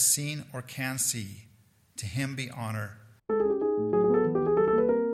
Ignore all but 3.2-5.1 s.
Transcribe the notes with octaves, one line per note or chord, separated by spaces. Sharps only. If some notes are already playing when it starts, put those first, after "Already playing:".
G#3 A4
G#4
C#4 G4
D#4 G#4
A2
F#3 G#4
G#4
B3 A4
E3
G4
E3
G#4
G3 A4
A4
A#3
B4
C4 A#4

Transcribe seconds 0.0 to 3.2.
seen or can see, to him be honor